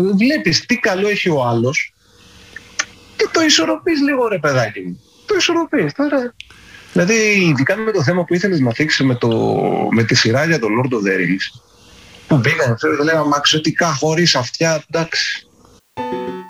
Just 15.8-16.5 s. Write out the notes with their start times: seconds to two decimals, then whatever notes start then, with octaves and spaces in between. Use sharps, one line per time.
15.97 B3 A5
16.12 F#3
16.27 F#3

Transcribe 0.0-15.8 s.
Βλέπεις τι καλό έχει ο άλλος και το ισορροπείς λίγο ρε παιδάκι μου. Το ισορροπείς τώρα. Δηλαδή, ειδικά με το θέμα που ήθελες να θίξεις με, το, με τη σειρά για τον Lord of the Rings, που πήγαν, ξέρω, λέγαμε μαξωτικά χωρίς αυτιά, εντάξει.